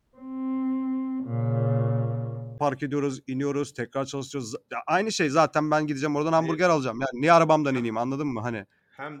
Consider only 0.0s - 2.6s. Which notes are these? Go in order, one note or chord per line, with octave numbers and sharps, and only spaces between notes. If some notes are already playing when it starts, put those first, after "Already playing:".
C4
A#2 C#3